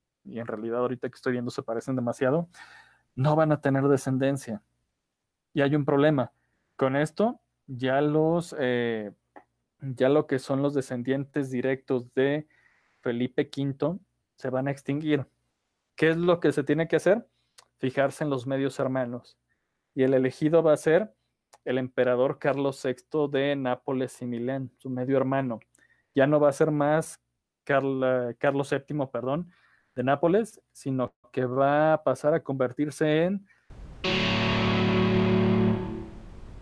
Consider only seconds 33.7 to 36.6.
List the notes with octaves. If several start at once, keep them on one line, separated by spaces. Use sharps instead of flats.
A2 F#3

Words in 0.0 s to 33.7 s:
y en realidad ahorita que estoy viendo se parecen demasiado, no van a tener descendencia. Y hay un problema. Con esto, ya los, eh, ya lo que son los descendientes directos de Felipe V se van a extinguir. ¿Qué es lo que se tiene que hacer? Fijarse en los medios hermanos. Y el elegido va a ser el emperador Carlos VI de Nápoles y Milán, su medio hermano. Ya no va a ser más Carlos VII, perdón, de Nápoles, sino que va a pasar a convertirse en